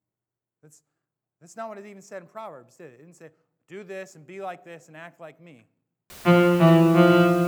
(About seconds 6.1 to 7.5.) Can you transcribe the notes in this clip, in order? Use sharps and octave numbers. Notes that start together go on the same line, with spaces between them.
F3
E3
F3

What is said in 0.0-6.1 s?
That's, that's not what it even said in Proverbs, did it? It didn't say, do this and be like this and act like me.